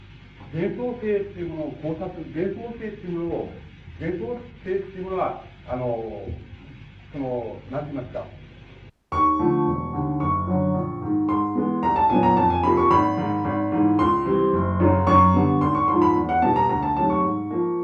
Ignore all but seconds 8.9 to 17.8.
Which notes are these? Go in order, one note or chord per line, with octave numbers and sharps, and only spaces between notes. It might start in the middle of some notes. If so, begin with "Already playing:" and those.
D#2 C#6
D3 F3 A3
E1
D#2 D3
F#1 C#6
F#2 D3 F#3
A#1
G#2 D#3
G#2 C6
E3 G#3 B3
C2 A#5
A5
A#2 F#3 B3 G#5
A#5
F2 A5
G#5
C3 F3 A#3 B5
C#6
G#1 B5
G#2 D#3
G#1
G#2 E3
C#2 C6
C3 E3 G3 C4
F#1
F#2 C#3 F#3
F#2 C#6
D3 G3 B3
G#1 C6
C#6
G#2 F3 C6
B5
E2
F#5
B2 G3 B3 A5
A#5
D2 A#5
A5
C3 D#3 F#3 A3 A5
C#6
G#2
F3 A#3